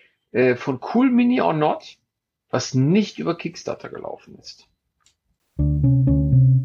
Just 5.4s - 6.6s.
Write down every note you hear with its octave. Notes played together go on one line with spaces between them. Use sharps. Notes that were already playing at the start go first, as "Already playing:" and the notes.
D2 D4
C3 C#4
D2 C#4
C3